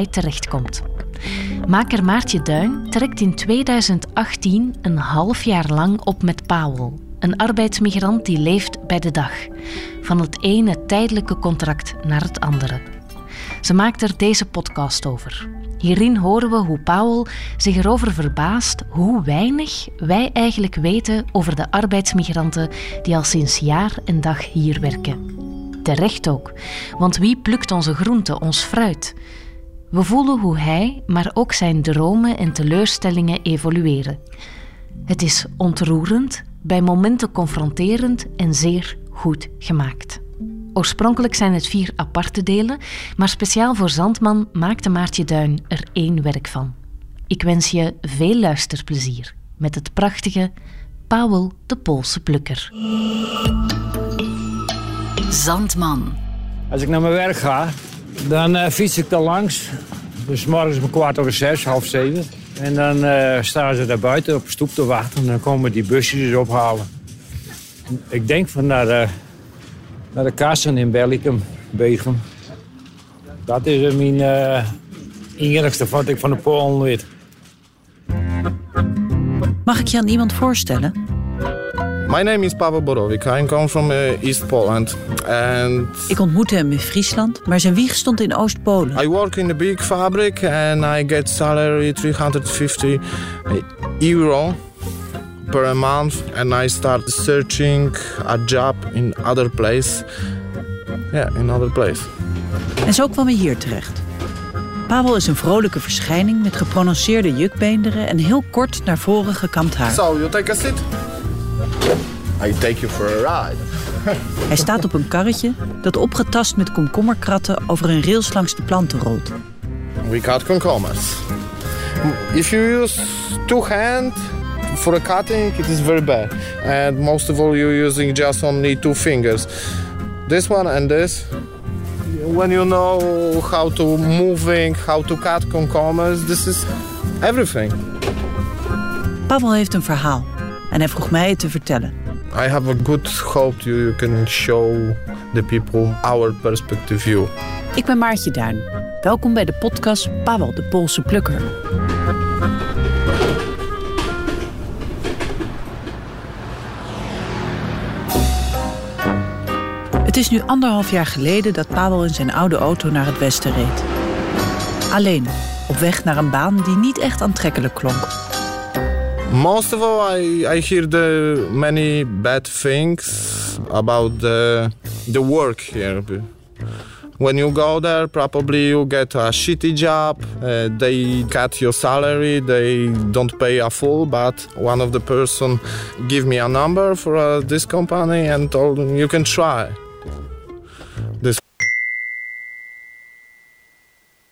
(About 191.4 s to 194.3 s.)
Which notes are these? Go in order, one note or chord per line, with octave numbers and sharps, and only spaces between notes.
B6 C7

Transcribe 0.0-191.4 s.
terechtkomt. Maker Maartje Duin trekt in 2018 een half jaar lang op met Paul, een arbeidsmigrant die leeft bij de dag, van het ene tijdelijke contract naar het andere. Ze maakt er deze podcast over. Hierin horen we hoe Paul zich erover verbaast hoe weinig wij eigenlijk weten over de arbeidsmigranten die al sinds jaar en dag hier werken. Terecht ook, want wie plukt onze groenten, ons fruit? We voelen hoe hij, maar ook zijn dromen en teleurstellingen evolueren. Het is ontroerend, bij momenten confronterend en zeer goed gemaakt. Oorspronkelijk zijn het vier aparte delen, maar speciaal voor Zandman maakte Maartje Duin er één werk van. Ik wens je veel luisterplezier met het prachtige Paul de Poolse Plukker. Zandman. Als ik naar mijn werk ga, dan uh, fiets ik er langs. Dus morgens om kwart over zes, half zeven. En dan uh, staan ze daar buiten op de stoep te wachten. En dan komen die busjes ophalen. Ik denk van naar, uh, naar de kassen in Bellicum, Begum. Dat is mijn uh, enigste wat ik van de Polen weet. Mag ik je aan iemand voorstellen? My name is Pavel Borowik. I come from uh, East Poland. And Ik ontmoette hem in Friesland, maar zijn wieg stond in Oost-Polen. I work in a big fabric and I get salary 350 euro per month. And I start searching a job in other place. Yeah, in other place. En zo kwam hij hier terecht. Pavel is een vrolijke verschijning met geprononceerde jukbeenderen en heel kort naar voren gekamd haar. So, you take a seat? I take you for a ride. Hij staat op een karretje dat opgetast met komkommerkratten over een rails langs de planten rolt. We cut cucumbers. If you use two hands for a cutting, it is very bad. And most of all, you're using just only two fingers. This one and this. When you know how to moving, how to cut cucumbers, this is everything. Pavel heeft een verhaal en hij vroeg mij het te vertellen. I have a good hope you can show the people our perspective view. Ik ben Maartje Duin. Welkom bij de podcast Pavel de Poolse Plukker. Is nu anderhalf jaar geleden dat Pavel in zijn oude auto naar het westen reed. Alleen, op weg naar een baan die niet echt aantrekkelijk klonk. Most of all, I, hear the many bad things about the, the work here. When you go there, probably you get a shitty job. Uh, they cut your salary. They don't pay a full. But one of the person give me a number for uh, this company and told you can try. This